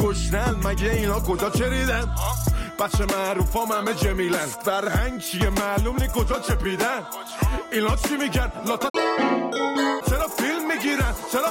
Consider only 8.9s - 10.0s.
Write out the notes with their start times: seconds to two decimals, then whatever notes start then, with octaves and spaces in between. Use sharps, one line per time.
8.94 E4 F#4 A4 C#5 D#5 E5
9.18 F3 A#3 C4 C#4 E4 F#4
9.52 C#4 A4 A#4
9.75 C#4 A4 C5 C#5 D#5 B5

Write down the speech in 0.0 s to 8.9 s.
گشنن. مگه اینا کجا چریدن؟ بچه معروفام همه جمیلن. فرهنگ چیه معلوم نی کجا چپیدن. اینا چی میگن؟ لاتا